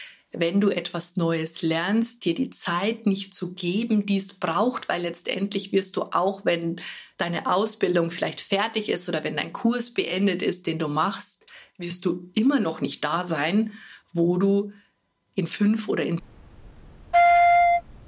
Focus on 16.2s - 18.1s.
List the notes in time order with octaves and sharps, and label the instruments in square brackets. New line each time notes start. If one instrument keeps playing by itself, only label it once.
[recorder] F5